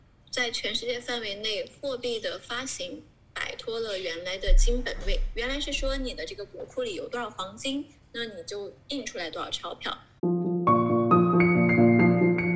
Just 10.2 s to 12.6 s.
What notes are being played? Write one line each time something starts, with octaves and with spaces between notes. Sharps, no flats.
F3
F3
A#2 C#6
A#2
F3 D#6
F3
C#7
A#2
C7
A#2
F3 C7
F3
C#7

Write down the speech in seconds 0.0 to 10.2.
在全世界范围内，货币的发行摆脱了原来的金本位。原来是说你的这个国库里有多少黄金，那你就印出来多少钞票。